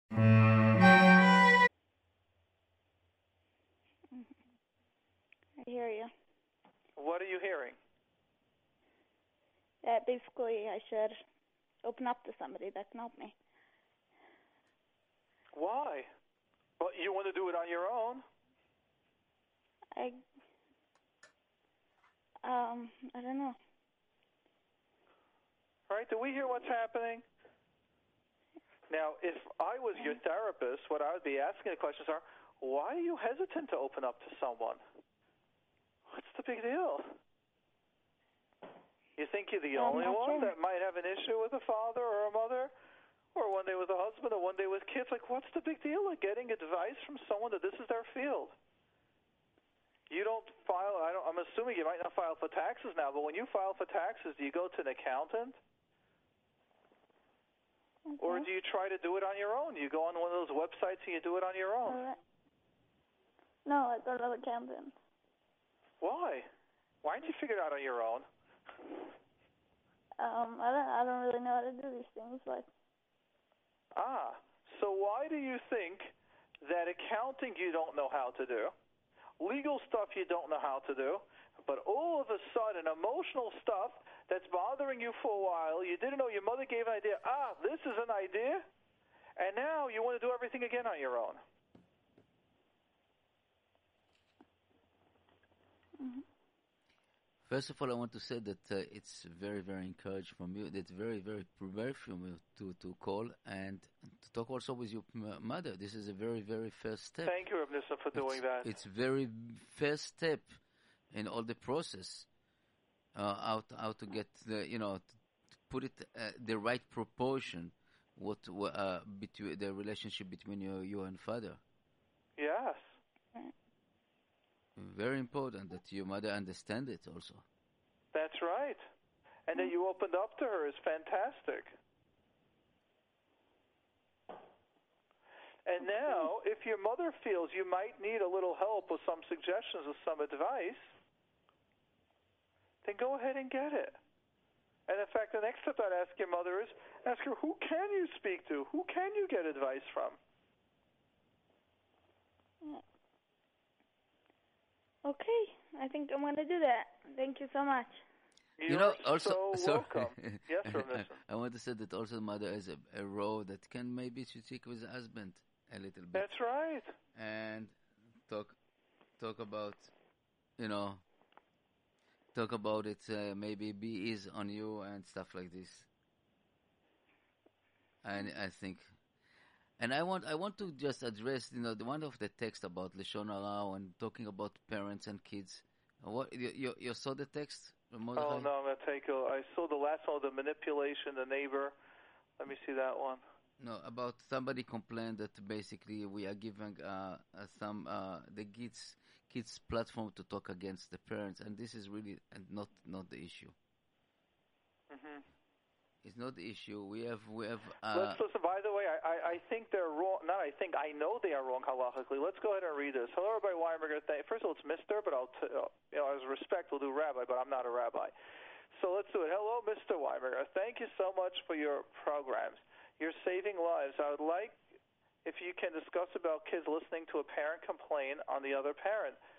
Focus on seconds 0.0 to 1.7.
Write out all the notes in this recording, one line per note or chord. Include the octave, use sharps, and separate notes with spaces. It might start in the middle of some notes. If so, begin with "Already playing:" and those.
A2
F#3 G5
B4